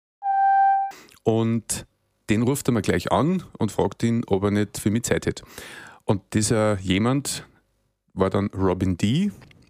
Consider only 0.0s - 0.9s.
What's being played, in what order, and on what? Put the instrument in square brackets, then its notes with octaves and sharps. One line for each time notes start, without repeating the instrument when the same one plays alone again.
[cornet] G5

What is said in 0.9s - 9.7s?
und den ruft er mir gleich an und fragt ihn, ob er nicht für mich Zeit hätte. Und dieser jemand war dann Robin D.